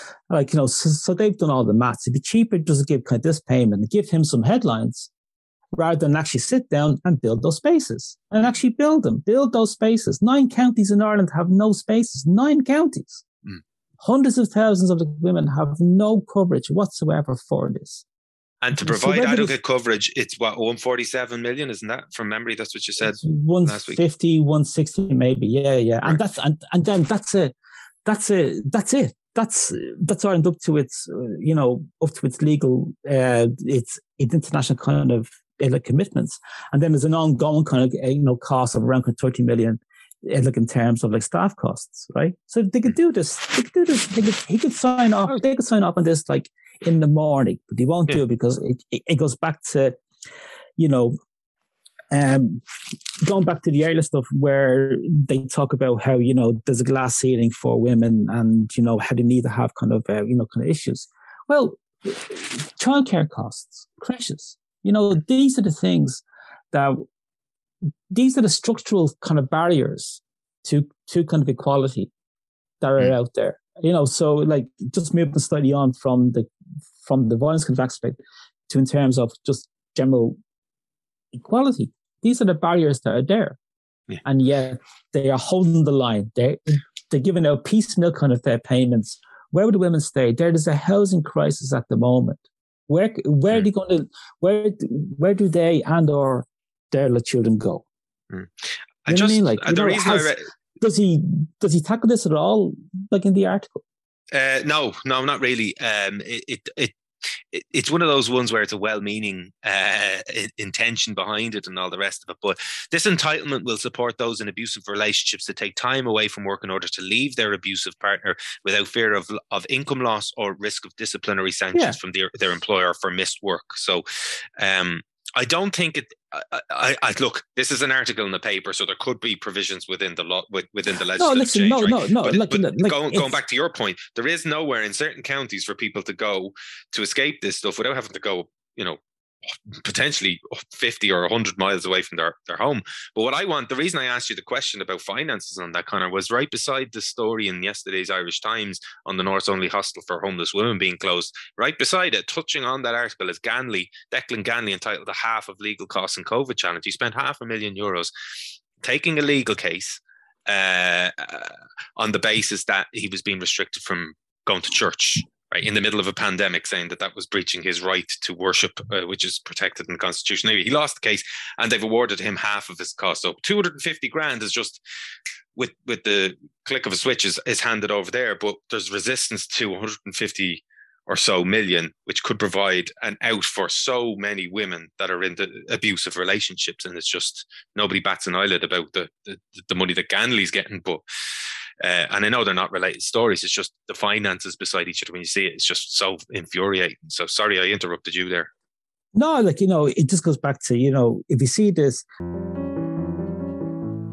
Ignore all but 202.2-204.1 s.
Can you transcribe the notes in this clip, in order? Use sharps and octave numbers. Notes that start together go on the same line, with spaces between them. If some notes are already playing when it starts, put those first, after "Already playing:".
Already playing: F2
G3
C#4
E3
F2
G3
C#4
E3
A2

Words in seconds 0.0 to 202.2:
Like you know, so, so, they've done all the maths. It'd be cheaper just to give kind of this payment and give him some headlines, rather than actually sit down and build those spaces and actually build them, build those spaces. Nine counties in Ireland have no spaces. Nine counties. Mm. Hundreds of thousands of the women have no coverage whatsoever for this. And to provide so adequate coverage, it's what 147 million, isn't that from memory? That's what you said. 150, 160, maybe. Yeah, yeah. And that's and, and then that's it. That's it. That's it. That's that's Ireland up to its you know up to its legal uh, its its international kind of uh, like commitments, and then there's an ongoing kind of you know cost of around 30 million uh, like in terms of like staff costs, right? So they could do this. They could do this. They could, he could sign off. They could sign off on this like in the morning, but he won't yeah. do it because it, it, it, goes back to, you know, um, going back to the earlier stuff where they talk about how, you know, there's a glass ceiling for women and, you know, how they need to have kind of, uh, you know, kind of issues. Well, childcare costs, crashes, you know, these are the things that, these are the structural kind of barriers to, to kind of equality that are mm. out there you know, so like just moving slightly on from the from the violence kind of aspect to in terms of just general equality. These are the barriers that are there. Yeah. And yet they are holding the line. They they're giving out piecemeal kind of their payments. Where would the women stay? There is a housing crisis at the moment. Where where mm. are they going to where where do they and or their little children go? Mm. I just I mean? like, the know, reason has, I read, does he does he tackle this at all, like in the article? Uh, no, no, not really. Um, it, it, it it's one of those ones where it's a well-meaning uh, intention behind it and all the rest of it. But this entitlement will support those in abusive relationships to take time away from work in order to leave their abusive partner without fear of of income loss or risk of disciplinary sanctions yeah. from their their employer for missed work. So, um, I don't think it. I, I, I, look. This is an article in the paper, so there could be provisions within the law within the legislative no, listen, change. No, right? no, no. But, like, but like, going, going back to your point, there is nowhere in certain counties for people to go to escape this stuff without having to go, you know, potentially 50 or 100 miles away from their, their home. But what I want, the reason I asked you the question about finances on that, Conor, was right beside the story in yesterday's Irish Times on the North's only hostel for homeless women being closed. Right beside it, touching on that article, is Ganley, Declan Ganley, entitled The Half of Legal Costs and COVID Challenge. He spent half a million euros taking a legal case uh, uh, on the basis that he was being restricted from going to church right in the middle of a pandemic saying that that was breaching his right to worship uh, which is protected in the constitution. Anyway, he lost the case and they've awarded him half of his cost. So 250 grand is just with with the click of a switch is, is handed over there but there's resistance to 150 or so million which could provide an out for so many women that are in the abusive relationships and it's just nobody bats an eyelid about the the, the money that Ganley's getting but uh, and I know they're not related stories. It's just the finances beside each other when you see it. It's just so infuriating. So sorry, I interrupted you there. No, like you know, it just goes back to you know, if you see this